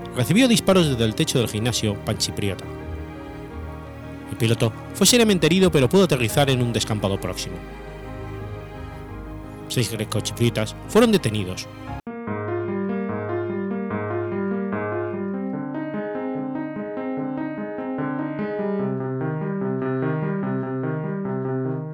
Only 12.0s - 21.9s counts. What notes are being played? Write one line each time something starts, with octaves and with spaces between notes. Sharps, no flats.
A#3
G#2
F4
G3
A#3
G#2
F4
G3
A#3
G#2
F4
G3
A#3
G#2
F4
G3
C4
D3
D#4
G#3
C4
D3
D#4
G#3
C4
D3
D#4
G#3
C4
D3
D#4
G#3
G3
C3
C3
D#3
G3
C3
C3
D#3
G3
C3
C3
D#3
G3
C3
C3
D#3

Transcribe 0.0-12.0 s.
recibió disparos desde el techo del gimnasio panchipriota. El piloto fue seriamente herido pero pudo aterrizar en un descampado próximo. Seis grecochipriotas fueron detenidos,